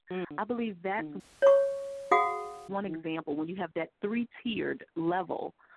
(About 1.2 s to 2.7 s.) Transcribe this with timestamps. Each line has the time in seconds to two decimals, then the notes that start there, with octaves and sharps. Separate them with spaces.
1.42 C#5 C#6
2.11 F#4 G#4 F5 F#5 D#6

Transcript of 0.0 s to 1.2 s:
Mm-hmm. I believe that's mm-hmm.